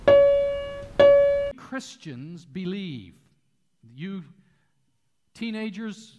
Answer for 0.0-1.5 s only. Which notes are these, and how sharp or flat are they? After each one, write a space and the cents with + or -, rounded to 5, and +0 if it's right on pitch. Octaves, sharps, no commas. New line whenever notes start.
C#5 +30
C#5 +35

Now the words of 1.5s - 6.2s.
Christians believe, you teenagers